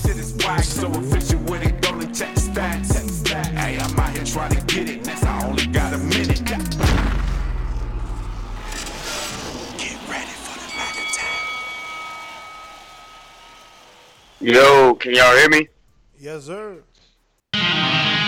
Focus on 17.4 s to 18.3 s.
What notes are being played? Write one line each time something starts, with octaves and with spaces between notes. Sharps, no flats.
G#3
F3
D#3
C3
D#3
G#3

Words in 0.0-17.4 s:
Shit is whack. So official with it. Go and check stats. Hey, I'm out here trying to get it. Next, I only got a minute. Yo, can y'all hear me? Yes, sir.